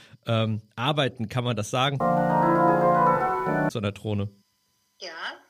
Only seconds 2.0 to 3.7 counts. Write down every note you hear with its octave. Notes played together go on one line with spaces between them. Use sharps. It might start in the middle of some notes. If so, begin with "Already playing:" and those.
Already playing: D3 F3 A#3 C4
D4
D#4
E4
F4
G#4
C5
B4
A4
F#4
D#3 F#3 A3 D4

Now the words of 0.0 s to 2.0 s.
Ähm, arbeiten, kann man das sagen